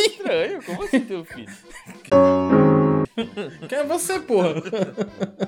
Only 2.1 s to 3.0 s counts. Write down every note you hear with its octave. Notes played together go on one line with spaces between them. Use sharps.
F#2 C#5
D#3 G#3 C4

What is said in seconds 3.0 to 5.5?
Quem é você, porra?